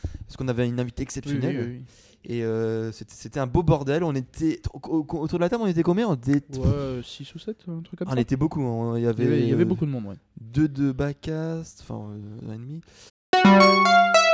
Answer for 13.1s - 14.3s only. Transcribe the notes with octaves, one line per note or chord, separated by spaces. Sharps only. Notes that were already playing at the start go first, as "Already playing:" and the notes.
F#4
G3
C#6
F5
E5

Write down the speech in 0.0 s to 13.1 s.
parce qu'on avait une invitée Oui, exceptionnelle. oui, oui, Et euh, c'était un beau bordel. On était au- au- autour de la table, on était combien? On était, oui. Ouais, 6 ou 7, un truc comme on ça. était beaucoup. hein. Il y Il avait, y avait, il y avait euh, beaucoup de monde, ouais. deux de backcast, enfin euh, un et demi.